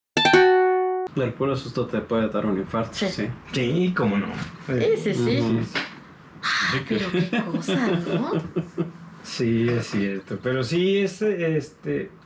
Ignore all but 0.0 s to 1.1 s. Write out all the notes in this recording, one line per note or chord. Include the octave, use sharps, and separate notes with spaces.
A5
G5
F#4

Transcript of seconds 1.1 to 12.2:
Del puro susto te puede dar un infarto. Sí. Sí. Sí, cómo no. Sí, sí, sí. Ujú. Pero qué cosa, ¿no? Sí, es cierto. Pero sí, este, este,